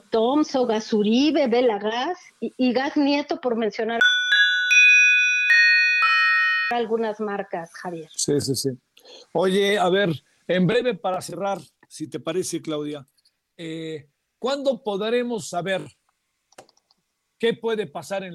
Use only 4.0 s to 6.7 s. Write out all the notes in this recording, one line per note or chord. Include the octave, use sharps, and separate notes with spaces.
F#6
G#6
D#7
A#6
E6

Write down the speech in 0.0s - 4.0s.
Thomson, Gas Uribe, Vela Gas y, Gas Nieto, por mencionar